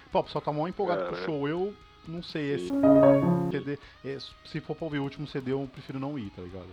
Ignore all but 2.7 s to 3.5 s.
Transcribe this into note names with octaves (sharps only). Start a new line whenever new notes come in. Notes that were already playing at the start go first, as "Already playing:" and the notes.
Already playing: C#4
C#3 D#5
D#5
C#3 C#5
F3